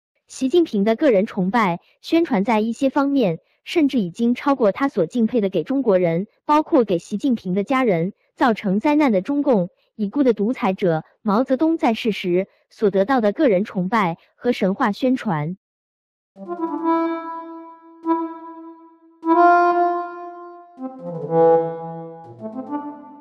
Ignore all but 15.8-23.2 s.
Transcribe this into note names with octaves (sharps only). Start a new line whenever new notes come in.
G3
F4
E4
D4
E4
E4
E4
F4
C4
F3
E3
D3
E3
A#2
A3
C4
D4